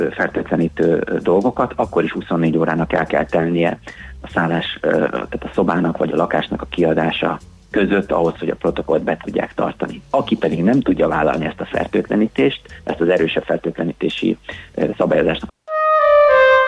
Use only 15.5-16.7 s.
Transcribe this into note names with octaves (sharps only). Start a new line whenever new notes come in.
D#5
D5
C5